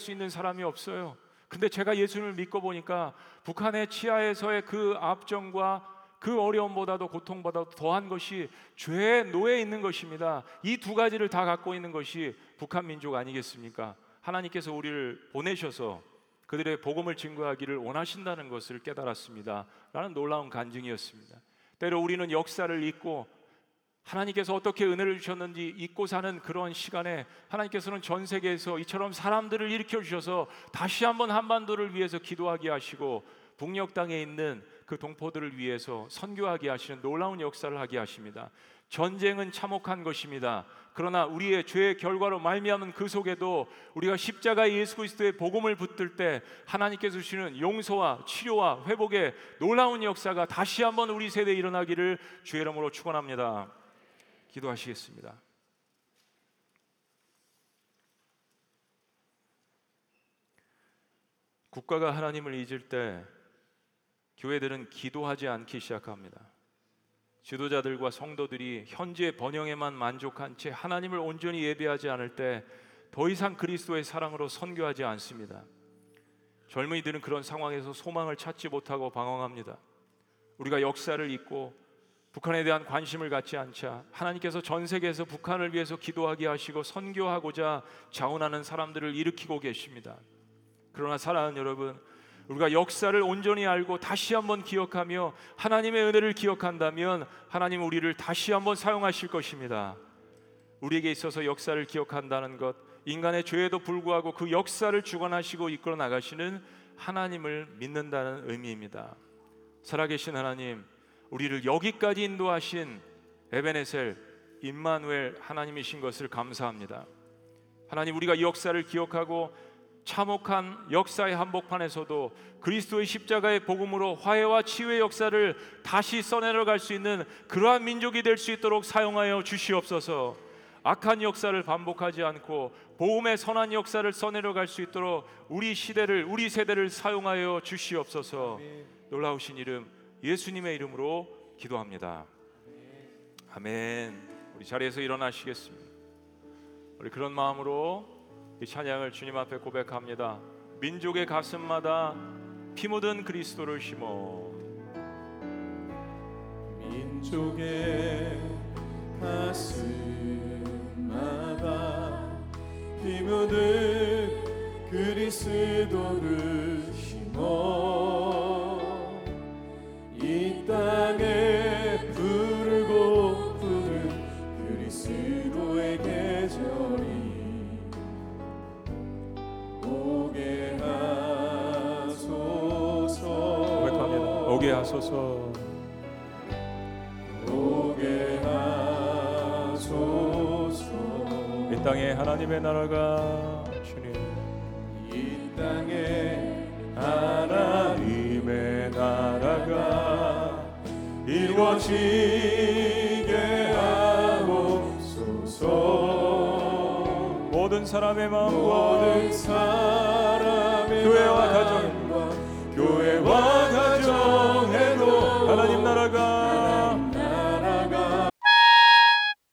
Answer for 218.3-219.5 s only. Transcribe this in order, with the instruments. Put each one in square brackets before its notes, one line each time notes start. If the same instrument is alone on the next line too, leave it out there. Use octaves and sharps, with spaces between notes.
[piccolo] G#5 [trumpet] A#5